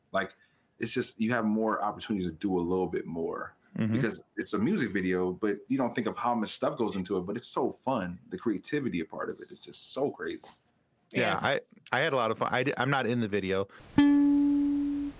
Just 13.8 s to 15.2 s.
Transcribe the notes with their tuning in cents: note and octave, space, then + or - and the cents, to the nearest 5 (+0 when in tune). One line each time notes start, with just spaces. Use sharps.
D4 -45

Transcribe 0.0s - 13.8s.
Like it's just you have more opportunities to do a little bit more. Mm-hmm. Because it's a music video, but you don't think of how much stuff goes into it. But it's so fun. The creativity a part of it is just so crazy. yeah, I I had a lot of fun. I I'm not in the video.